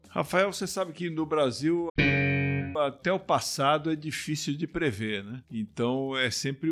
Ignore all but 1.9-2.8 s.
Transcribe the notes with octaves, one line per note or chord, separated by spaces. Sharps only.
F#2 C#3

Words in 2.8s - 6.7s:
até o passado é difícil de prever, né? Então é sempre